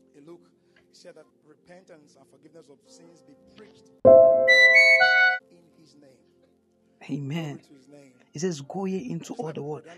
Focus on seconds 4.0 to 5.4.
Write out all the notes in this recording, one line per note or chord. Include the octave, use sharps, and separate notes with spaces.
C5 E5
B6
C#7
F#5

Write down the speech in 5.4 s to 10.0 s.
in his name. Amen. Glory to his name. He says, Go ye into all the world